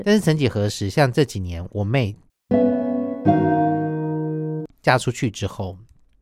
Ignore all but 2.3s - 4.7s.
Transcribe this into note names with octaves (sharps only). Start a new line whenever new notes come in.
B3 C#4 E5
D#3 D#4 F#4 F5